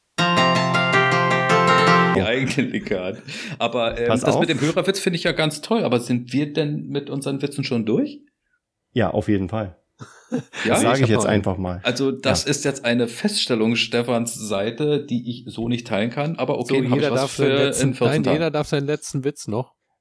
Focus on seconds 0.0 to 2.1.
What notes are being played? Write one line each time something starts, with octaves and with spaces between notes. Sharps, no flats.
F3 A#5
C3 A#5
C3 A5
C3 F5
C3 G4
F3 G4
C3 G4
F3 A4
C4 A#4
A4
F3 G4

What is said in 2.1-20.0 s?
die eigene linke Hand. Aber ähm, das auf. mit dem Hörerwitz finde ich ja ganz toll. Aber sind wir denn mit unseren Witzen schon durch? Ja, auf jeden Fall. Ja, das sage ich, jetzt einfach mal. Also das ja. ist jetzt eine Feststellung Stefans Seite, die ich so nicht teilen kann. Aber okay, so, jeder darf für letzten, nein, jeder darf seinen letzten Witz noch.